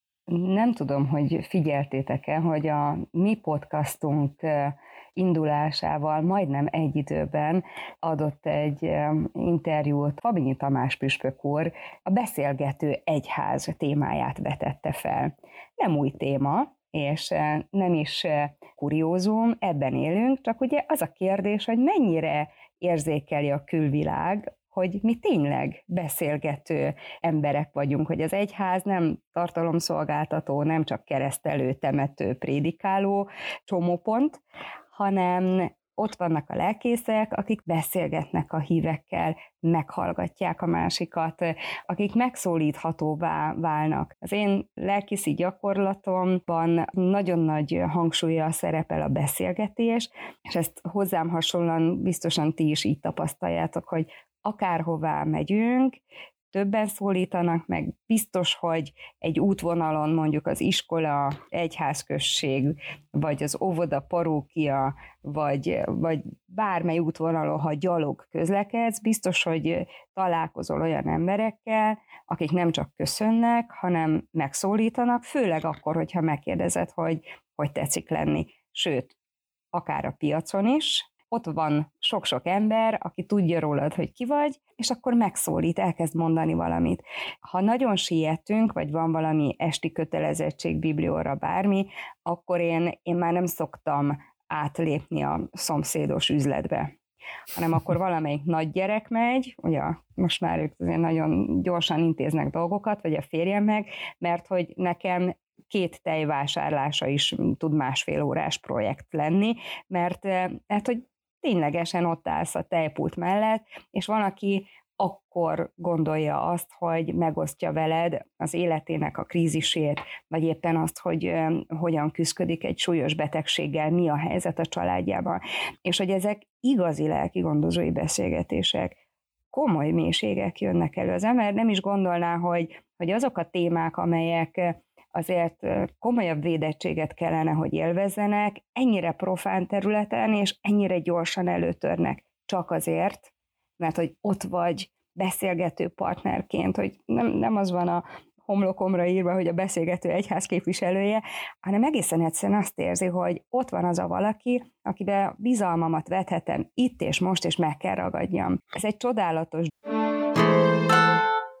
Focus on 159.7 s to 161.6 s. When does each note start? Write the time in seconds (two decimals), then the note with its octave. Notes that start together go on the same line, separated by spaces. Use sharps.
159.86 A3 D4
160.36 E3 G#3 A3 C5
160.89 A4 F#5